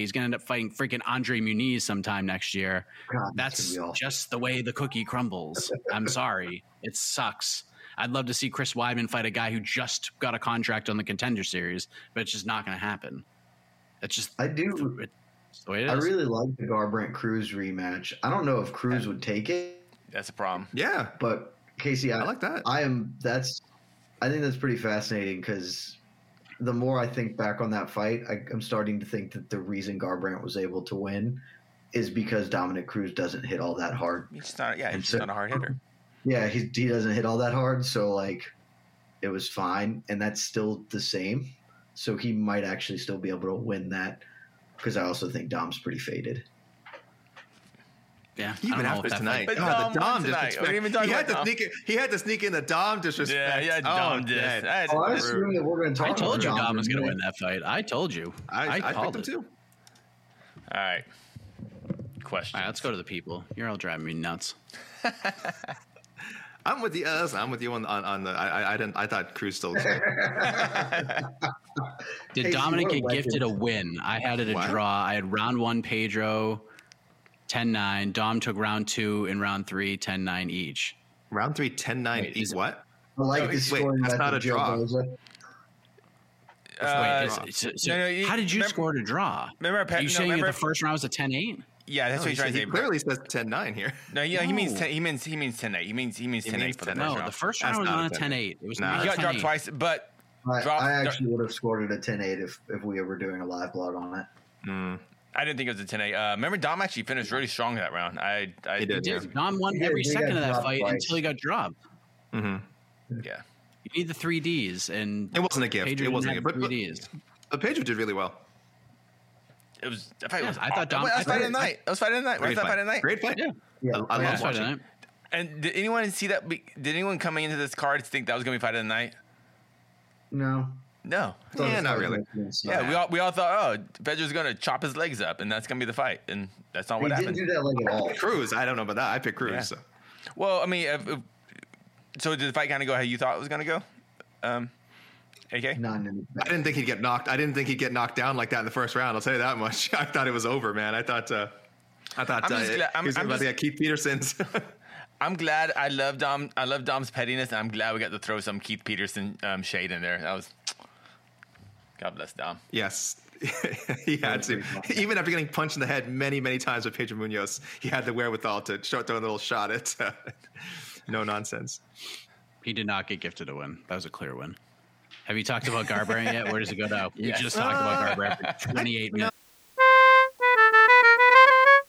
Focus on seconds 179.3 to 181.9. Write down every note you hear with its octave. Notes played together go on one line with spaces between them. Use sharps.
C5
B4
A4
A4
B4
A#4
B4
B4
C5
C#5
C5
C#5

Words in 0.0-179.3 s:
He's going to end up fighting freaking Andre Muniz sometime next year. God, that's That's gonna be awful. just the way the cookie crumbles. I'm sorry, it sucks. I'd love to see Chris Weidman fight a guy who just got a contract on the Contender Series, but it's just not going to happen. It's just I do. it's the way it is. I really like the Garbrandt Cruz rematch. I don't know if Cruz would take it, That's a problem. Yeah. but Casey, I, I like that. I am. That's. I think that's pretty fascinating because the more I think back on that fight, I, I'm starting to think that the reason Garbrandt was able to win is because Dominick Cruz doesn't hit all that hard. He's not. Yeah, And he's so- not a hard hitter. Yeah, he he doesn't hit all that hard, so like it was fine, and that's still the same. So he might actually still be able to win that because I also think Dom's pretty faded. Yeah, I Even after if tonight, fight- But God, the Dom won Dom tonight. disrespect. We didn't even talk he had to Dom. sneak. In, he had to sneak in the Dom disrespect. Yeah, yeah, Oh, Dom did. man. I- Oh, I I- assume that we're going to talk. I told you about Dom was going to win that fight. I told you. I, I, called picked him too. All right. Question. All right, let's go to the people. You're all driving me nuts. I'm with you. Uh, I'm with you on on, on the. I, I- I didn't. I thought Cruz still. Did Hey, Dominick get were gifted a win? I had it a What? draw. I had round one, Pedro, 10 9. Dom took round two and round three, 10 9 each. Round three, 10 9. Wait, is what? I like No, the wait, that's not a draw. Uh, Wait, so- so no, no, you- how did you remember- score to draw? remember Pe- Are you no, saying remember- the first round was a 10 8? yeah, that's No, what he, he's trying said- to he clearly says 10 9 here. No, yeah, he means 10, he means he means 10 8. He means he means He 10 means 8 for the 10-8. first No, round. the first round was not a not 10-8. It was Nah, not he got dropped twice, but I, Drop- I actually would have scored it a 10-8 if, if we were doing a live blog on it. I didn't think it was a 10 8. Uh, remember, Dom actually finished really strong that round. I, I He did, He yeah. did. Dom won He every he second of that fight twice. until he got dropped. Mm-hmm. Yeah. You need the three Ds, and It wasn't a gift. Pedro it wasn't a didn't gift. have But, Three Ds. but Pedro did really well. It was. That fight Yeah, was. I thought Dom- Wait, that was I fight thought- of the night. That was fight of the night. Where's Great that fight. fight of the night? Great fight. Yeah. Yeah, I, I I love That's watching. Night. And did anyone see that? Did anyone coming into this card think that was going to be fight of the night? No. No. Yeah, not really. Yeah, we all we all thought, oh, Pedro's going to chop his legs up, and that's going to be the fight, and that's not He what didn't happened. do that like at all. Cruz. I don't know about that. I picked Cruz. Yeah. So. Well, I mean, if, if, so did the fight kind of go how you thought it was going to go? Um, AK. Not in I didn't think he'd get knocked. I didn't think he'd get knocked down like that in the first round. I'll tell you that much. I thought it was over, man. I thought. Uh, I thought I'm uh, just glad- I'm- he was I'm about to get Keith Peterson's. I'm glad. I love Dom. I love Dom's pettiness, and I'm glad we got to throw some Keith Peterson um, shade in there. That was. God bless Dom. yes, he had to. Even after getting punched in the head many, many times with Pedro Munhoz, he had the wherewithal to show, throw a little shot at. Uh, no nonsense. He did not get gifted a win. That was a clear win. Have you talked about Garbrandt yet? Where does it go now? We Yes. just talked about Garbrandt for 28 minutes.